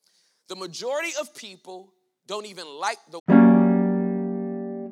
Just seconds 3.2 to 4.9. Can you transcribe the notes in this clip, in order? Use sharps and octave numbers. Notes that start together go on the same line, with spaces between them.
F#3 G3 A#3 C#4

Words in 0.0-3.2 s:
The majority of people don't even like the